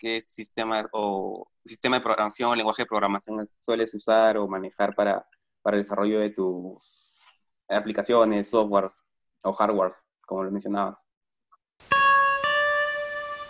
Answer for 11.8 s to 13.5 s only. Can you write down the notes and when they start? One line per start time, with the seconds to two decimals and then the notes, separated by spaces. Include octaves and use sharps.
11.92 C#5
12.44 D5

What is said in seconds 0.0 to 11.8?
qué sistemas o sistema de programación, lenguaje de programación sueles usar o manejar para, para el desarrollo de tus aplicaciones, softwares o hardwares, como lo mencionabas?